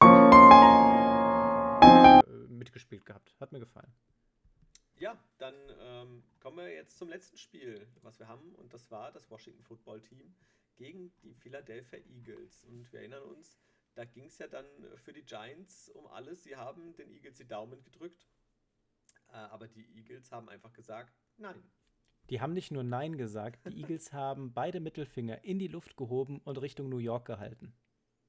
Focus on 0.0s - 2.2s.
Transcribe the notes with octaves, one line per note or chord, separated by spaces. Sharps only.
F3 A#3 C#4 C#6
C6
G#5
A#5
F3 C4 D#4 G#5
G5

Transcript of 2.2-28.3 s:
mitgespielt gehabt. Hat mir gefallen. Ja, dann ähm, kommen wir jetzt zum letzten Spiel, was wir haben. Und das war das Washington Football Team gegen die Philadelphia Eagles. Und wir erinnern uns, da ging es ja dann für die Giants um alles. Sie haben den Eagles die Daumen gedrückt. Äh, aber die Eagles haben einfach gesagt, Nein. Die haben nicht nur Nein gesagt, die Eagles haben beide Mittelfinger in die Luft gehoben und Richtung New York gehalten.